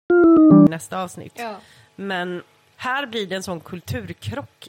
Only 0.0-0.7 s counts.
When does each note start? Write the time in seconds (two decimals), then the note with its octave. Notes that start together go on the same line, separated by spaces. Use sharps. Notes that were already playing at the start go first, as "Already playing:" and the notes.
0.10 F4
0.24 E4
0.37 D#4
0.51 E3 G3 D4